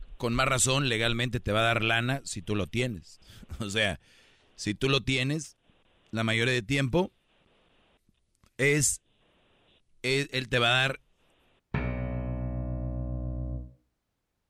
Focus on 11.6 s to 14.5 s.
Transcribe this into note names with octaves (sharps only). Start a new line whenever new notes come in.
B1 C3